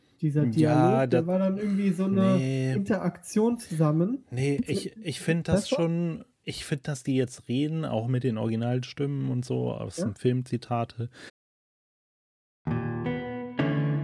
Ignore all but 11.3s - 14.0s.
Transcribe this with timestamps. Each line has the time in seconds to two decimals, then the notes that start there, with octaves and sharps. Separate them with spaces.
12.67 D#2 A#2
13.06 B3
13.59 D3 E3 A3 C#4